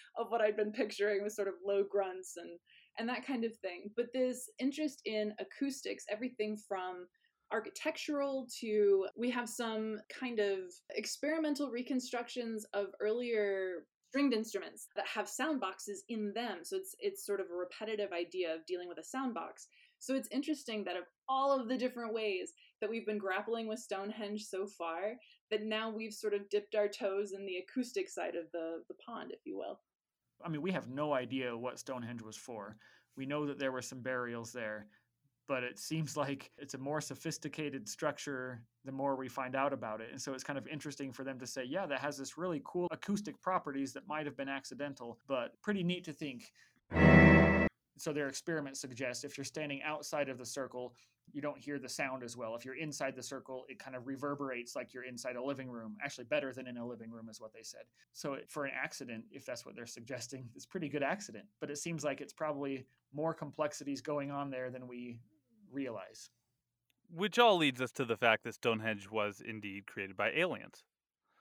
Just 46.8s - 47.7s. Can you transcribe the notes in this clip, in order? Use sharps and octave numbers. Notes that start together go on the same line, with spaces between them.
E2 D#3 F#3 G3 E5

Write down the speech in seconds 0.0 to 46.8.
of what i'd been picturing with sort of low grunts and and that kind of thing. But this interest in acoustics everything from architectural to we have some kind of experimental reconstructions of earlier stringed instruments that have sound boxes in them. So it's it's sort of a repetitive idea of dealing with a sound box. So it's interesting that of all of the different ways that we've been grappling with Stonehenge so far, that now we've sort of dipped our toes in the acoustic side of the, the pond, if you will. I mean, we have no idea what Stonehenge was for. We know that there were some burials there, but it seems like it's a more sophisticated structure the more we find out about it. And so it's kind of interesting for them to say, yeah, that has this really cool acoustic properties that might have been accidental, but pretty neat to think.